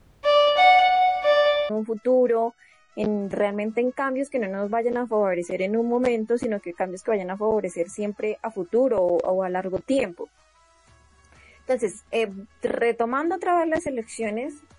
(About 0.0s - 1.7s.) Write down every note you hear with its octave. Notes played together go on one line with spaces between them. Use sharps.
D5
F#5
D5